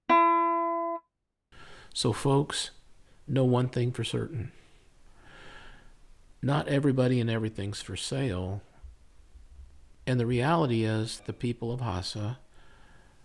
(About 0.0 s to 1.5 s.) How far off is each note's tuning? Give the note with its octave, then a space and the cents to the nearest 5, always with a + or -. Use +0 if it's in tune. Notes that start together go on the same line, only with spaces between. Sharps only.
E4 +35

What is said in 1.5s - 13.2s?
So, folks, know one thing for certain not everybody and everything's for sale. And the reality is, the people of Hasa